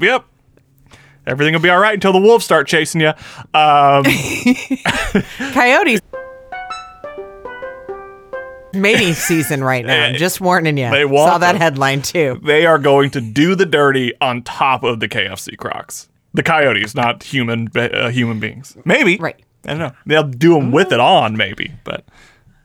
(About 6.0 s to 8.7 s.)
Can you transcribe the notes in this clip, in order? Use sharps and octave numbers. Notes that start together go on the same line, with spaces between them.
C5
F#5
E6
D5
G4
B4
C5
G4
C5